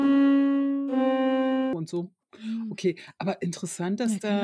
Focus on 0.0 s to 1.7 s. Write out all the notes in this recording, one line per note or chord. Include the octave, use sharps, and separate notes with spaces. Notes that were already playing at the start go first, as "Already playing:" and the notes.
Already playing: C#4
C4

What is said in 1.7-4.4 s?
und so. Okay, aber interessant, dass Ja,